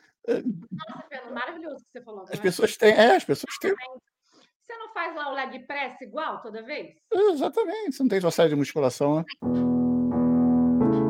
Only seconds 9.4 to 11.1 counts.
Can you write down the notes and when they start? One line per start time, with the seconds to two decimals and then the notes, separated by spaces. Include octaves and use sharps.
9.42 E2 B2 B3
10.11 E2 B2 B3
10.80 C#3 A3 E4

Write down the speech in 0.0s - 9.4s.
Nossa, Fernando, maravilhoso que você falou as agora. pessoas têm é, as pessoas têm Você não faz lá o leg press igual toda vez? exatamente, você não tem sua série de musculação, né.